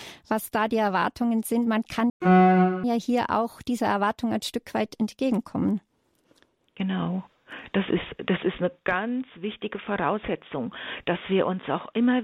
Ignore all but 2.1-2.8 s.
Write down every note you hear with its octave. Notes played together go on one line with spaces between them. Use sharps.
F#3